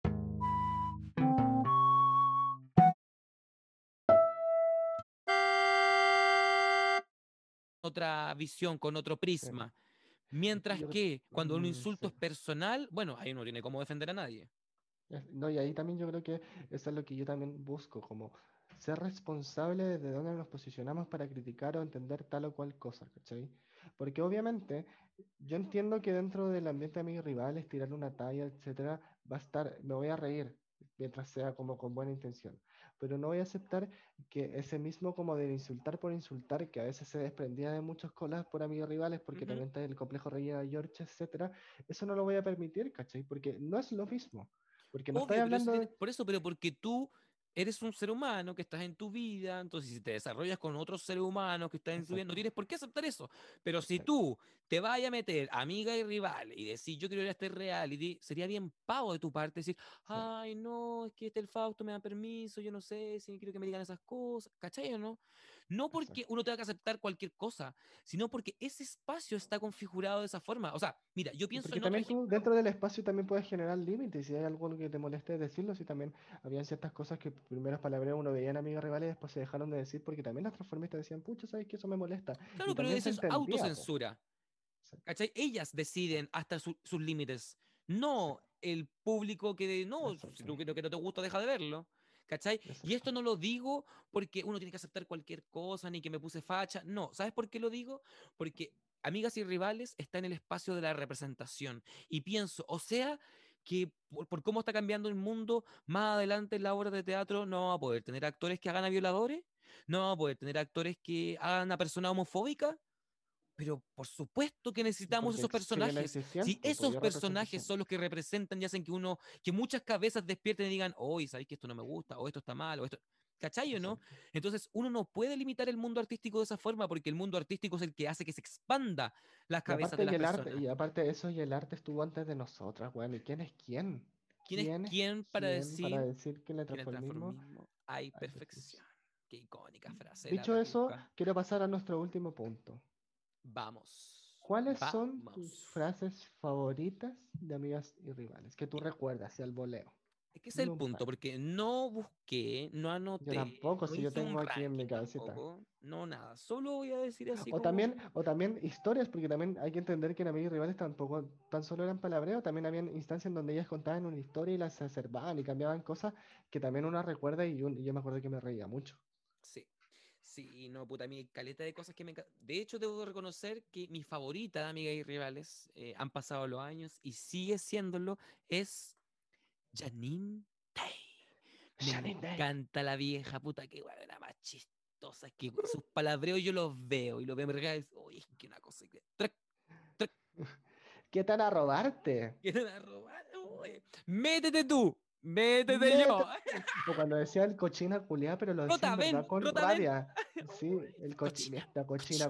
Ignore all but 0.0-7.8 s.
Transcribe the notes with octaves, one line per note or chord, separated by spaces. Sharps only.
D#2 G#2
B5
D3 E3 C4
D2 A#2
C3 C#6
E3 F3 G#3 F#5
E5
G4 F5 G6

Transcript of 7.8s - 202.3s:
otra visión, con otro prisma. Mientras que cuando un mm, insulto es personal, bueno, ahí no tiene cómo defender a nadie. No, y ahí también yo creo que eso es lo que yo también busco, como ser responsable de dónde nos posicionamos para criticar o entender tal o cual cosa, ¿cachai? Porque obviamente yo entiendo que dentro del ambiente de mis rivales, tirar una talla, etcétera, va a estar, me voy a reír mientras sea como con buena intención, pero no voy a aceptar que ese mismo como de insultar por insultar, que a veces se desprendía de muchos colas por amigos rivales, porque también está el complejo rey de George, etcétera, eso no lo voy a permitir, ¿cachai? Porque no es lo mismo. Porque no estoy hablando. por eso, pero porque tú eres un ser humano que estás en tu vida, entonces si te desarrollas con otros seres humanos que están en tu vida, no tienes por qué aceptar eso. Pero si tú te vayas a meter amiga y rival y decir, yo quiero ir a este reality, sería bien pavo de tu parte decir, ay, no, es que este el Fausto me da permiso, yo no sé si quiero que me digan esas cosas, ¿cachai o no? No porque uno tenga que aceptar cualquier cosa, sino porque ese espacio está configurado de esa forma. O sea, mira, yo pienso porque también tú dentro del espacio también puedes generar límites, si hay algo que te moleste decirlo, si también habían ciertas cosas que primeras palabras uno veía en amigos rivales y después se dejaron de decir porque también las transformistas decían, pucha, ¿sabes que eso me molesta? Claro, pero eso es autocensura. ¿Cachai? Ellas deciden hasta sus límites, no el público que no, si tú que no te gusta, deja de verlo. ¿Cachai? Y esto no lo digo porque uno tiene que aceptar cualquier cosa, ni que me puse facha. No, ¿sabes por qué lo digo? Porque Amigas y Rivales está en el espacio de la representación. Y pienso, o sea, que por, cómo está cambiando el mundo, más adelante en la obra de teatro no va a poder tener actores que hagan a violadores, no va a poder tener actores que hagan a persona homofóbica, pero por supuesto que necesitamos esos personajes. Si pues, esos personajes son los que representan y hacen que uno, que muchas cabezas despierten y digan, hoy, ¿sabéis que esto no me gusta? O esto está mal, o esto. ¿Cachai o no? Entonces, uno no puede limitar el mundo artístico de esa forma porque el mundo artístico es el que hace que se expanda las cabezas de las y personas. y aparte de eso, y el arte estuvo antes de nosotras, bueno, ¿y quién es quién? ¿Quién, es quién para decir, para decir que el transformismo, hay perfección? Qué icónica frase. Dicho eso, quiero pasar a nuestro último punto. Vamos. ¿Cuáles son tus frases favoritas de amigas y rivales que tú recuerdas y al voleo? Es que ese es el punto, porque no busqué, no anoté. Yo tampoco, si yo tengo aquí en mi cabecita. no, nada, solo voy a decir así. O, también, o también historias, porque también hay que entender que en Amigos y Rivales tampoco tan solo eran palabreo, también habían instancias en donde ellas contaban una historia y las acervaban y cambiaban cosas que también uno recuerda y yo, me acuerdo que me reía mucho. Sí. Sí, no, puta, mi caleta de cosas que me... De hecho, debo reconocer que mi favorita de Amigas y Rivales, eh, han pasado los años y sigue siéndolo, es Janine Day. Me encanta la vieja, puta, que la más chistosa. Es que sus palabreos yo los veo y lo veo me regala. Uy, es que una cosa. Que... ¿Qué tan a robarte? ¿Qué tan a robarte? Métete tú. Métete, yo. Cuando decía el cochina culiá, pero lo decía verdad con rabia. Sí, el cochina, la cochina